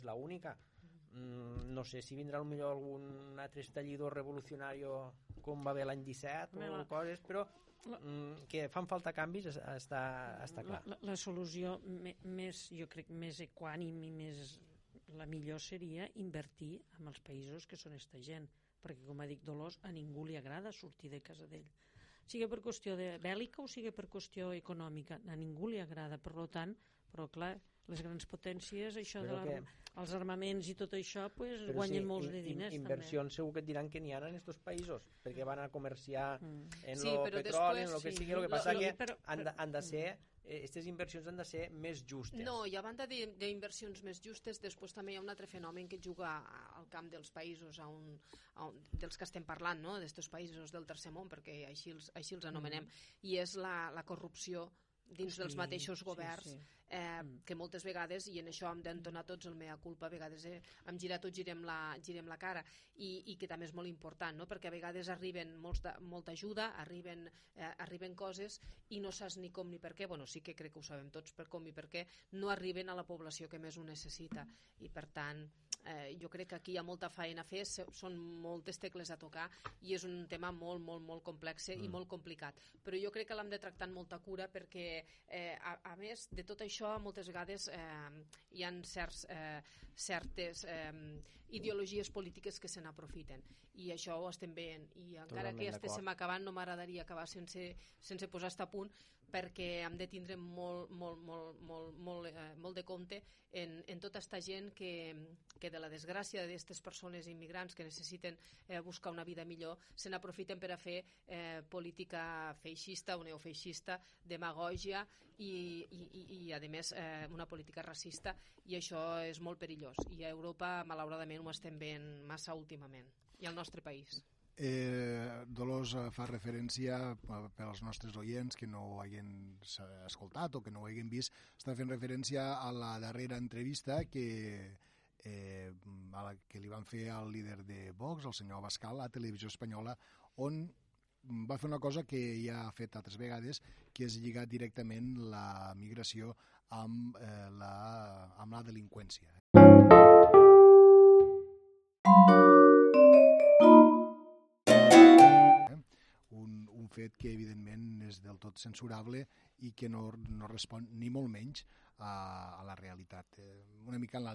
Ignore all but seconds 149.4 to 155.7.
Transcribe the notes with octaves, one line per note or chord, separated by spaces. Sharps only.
G#2 F3 C#4
F4 A4 D#5
G4
F#3 G3 F5 B5 C6
D4 F#4 A#4 C#5 D6
C4 D5
C#5 D#5
D5
A#3 D#4 F4 D#5 B5
B2 A3 C5 D#5
B3 C4 E4 F#4 F5 F#5
D3 G5